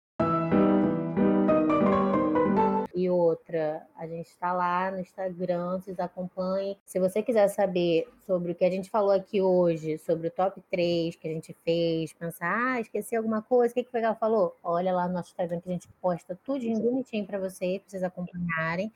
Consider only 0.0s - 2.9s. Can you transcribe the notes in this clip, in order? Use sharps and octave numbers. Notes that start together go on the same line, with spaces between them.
E3 E5 E6
G3 B3 D#4
E3
G3 B3 D#4
D#3 D#5 D#6
D5 D6
G3 B3
C6
C#5 C#6
D#3 C5 C6
B4 B5
G3 B3
A4 A5